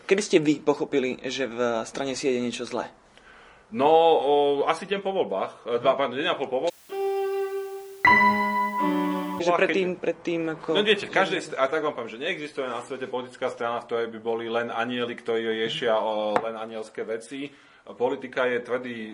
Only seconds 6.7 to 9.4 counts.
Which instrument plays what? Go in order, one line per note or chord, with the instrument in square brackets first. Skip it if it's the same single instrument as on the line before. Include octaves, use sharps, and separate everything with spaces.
[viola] G4
[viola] G#3 [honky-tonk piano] B5 B6
[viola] F#3 D4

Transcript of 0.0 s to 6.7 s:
Kedy ste vy pochopili, že v strane si je niečo zlé? No, o, asi deň po voľbách, e, dva, pán, deň a pol po voľbách.